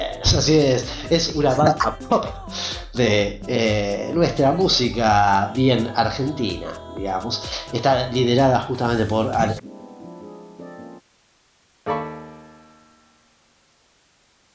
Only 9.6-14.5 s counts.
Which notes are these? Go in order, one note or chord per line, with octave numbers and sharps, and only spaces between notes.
G3 G#3 A#3 C4 D4 E4
B3
F3 D4 E4
G#3 D4 G#4
F3 C4 D4 A4 D5 D#5
A#3 C#4 F4
D#2 A4 D5 A5 B5 C#6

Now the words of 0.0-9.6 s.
Así es. Es una banda pop de eh, nuestra música bien argentina, digamos. Está liderada justamente por